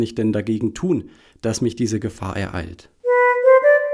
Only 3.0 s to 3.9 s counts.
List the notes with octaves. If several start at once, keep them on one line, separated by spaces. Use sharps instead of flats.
B4
C5
D5